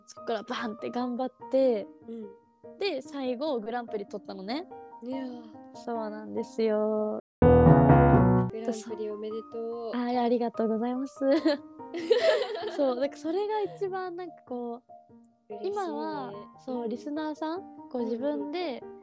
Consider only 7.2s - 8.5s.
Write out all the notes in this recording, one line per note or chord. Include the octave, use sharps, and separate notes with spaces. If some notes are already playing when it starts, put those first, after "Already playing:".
E1 B3
E2 C#3 E3
C#2
B2 F#3